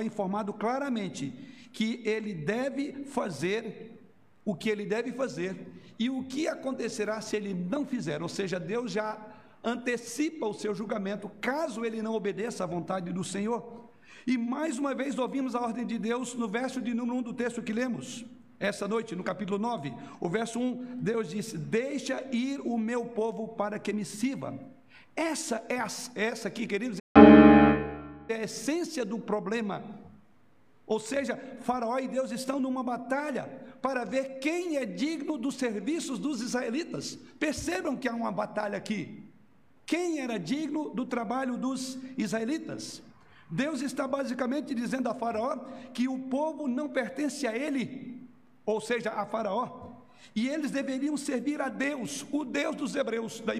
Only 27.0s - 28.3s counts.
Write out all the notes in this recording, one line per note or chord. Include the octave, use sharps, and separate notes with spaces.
D2 D3 G#3 D#4